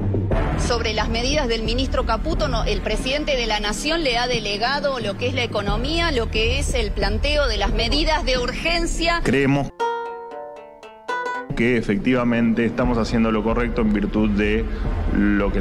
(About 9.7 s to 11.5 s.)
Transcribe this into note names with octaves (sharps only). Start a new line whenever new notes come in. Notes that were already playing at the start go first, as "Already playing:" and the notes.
Already playing: F3
B3 A#4
F#3
D3
A3
A3
F3 B4
B4
C3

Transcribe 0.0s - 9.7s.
Sobre las medidas del ministro Caputo, no, el presidente de la Nación le ha delegado lo que es la economía, lo que es el planteo de las medidas de urgencia. Creemos